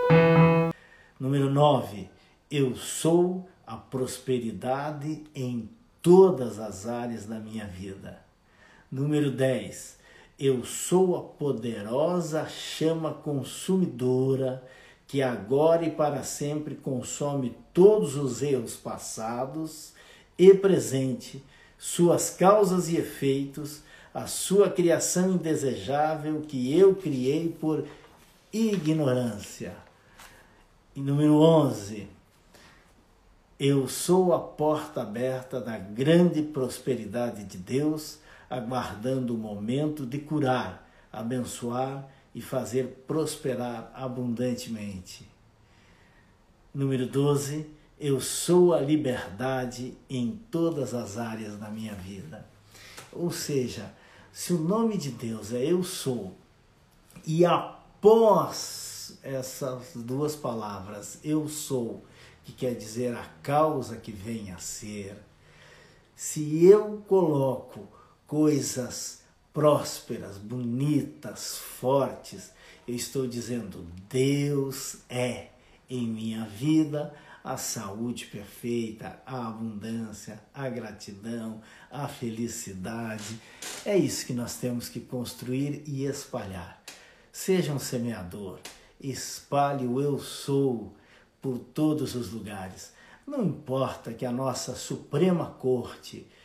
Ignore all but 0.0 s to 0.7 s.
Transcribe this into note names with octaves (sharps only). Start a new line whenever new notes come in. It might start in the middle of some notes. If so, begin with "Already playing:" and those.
Already playing: B4
E3
E3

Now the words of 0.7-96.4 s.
Número 9. Eu sou a prosperidade em todas as áreas da minha vida. Número 10. Eu sou a poderosa chama consumidora que agora e para sempre consome todos os erros passados e presente, suas causas e efeitos, a sua criação indesejável que eu criei por ignorância. E número 11. Eu sou a porta aberta da grande prosperidade de Deus aguardando o momento de curar, abençoar e fazer prosperar abundantemente. Número 12, eu sou a liberdade em todas as áreas da minha vida. Ou seja, se o nome de Deus é eu sou, e após essas duas palavras, eu sou, que quer dizer a causa que vem a ser, se eu coloco coisas prósperas, bonitas, fortes. Eu estou dizendo: Deus é em minha vida a saúde perfeita, a abundância, a gratidão, a felicidade. É isso que nós temos que construir e espalhar. Seja um semeador, espalhe o eu sou por todos os lugares. Não importa que a nossa Suprema Corte